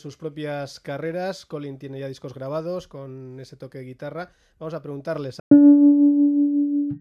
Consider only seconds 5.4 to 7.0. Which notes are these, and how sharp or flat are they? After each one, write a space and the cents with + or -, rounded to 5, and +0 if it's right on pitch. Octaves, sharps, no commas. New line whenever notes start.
D4 -30